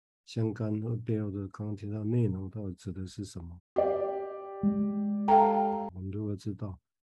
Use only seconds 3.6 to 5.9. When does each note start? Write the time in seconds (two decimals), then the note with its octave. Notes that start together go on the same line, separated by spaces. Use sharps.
3.76 G4 D5
4.63 G#3
5.28 A4 F5 G5 A#5